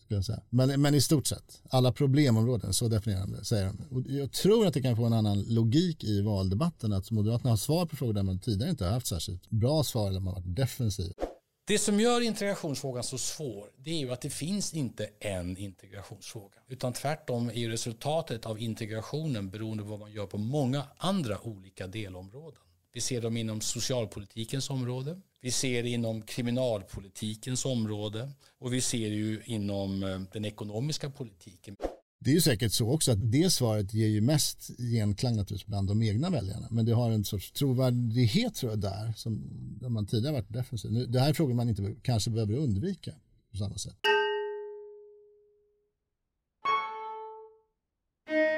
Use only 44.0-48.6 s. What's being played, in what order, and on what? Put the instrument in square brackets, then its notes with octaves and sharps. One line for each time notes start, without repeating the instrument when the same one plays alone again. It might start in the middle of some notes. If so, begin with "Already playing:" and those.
[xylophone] G#4 A5 G6 A#6
[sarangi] A4 [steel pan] C#6
[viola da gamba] D#4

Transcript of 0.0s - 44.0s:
Skulle jag säga. Men, men i stort sett, alla problemområden, så definierar de det, säger de. Och jag tror att det kan få en annan logik i valdebatten, att Moderaterna har svar på frågor där man tidigare inte har haft särskilt bra svar eller man har varit defensiv. Det som gör integrationsfrågan så svår det är ju att det finns inte en integrationsfråga. Utan tvärtom är resultatet av integrationen beroende på vad man gör på många andra olika delområden. Vi ser dem inom socialpolitikens område, vi ser det inom kriminalpolitikens område och vi ser ju inom eh, den ekonomiska politiken. Det är ju säkert så också att det svaret ger ju mest genklang naturligtvis bland de egna väljarna. Men det har en sorts trovärdighet tror jag där som där man tidigare varit defensiv. Nu, det här är frågor man inte kanske behöver undvika på samma sätt.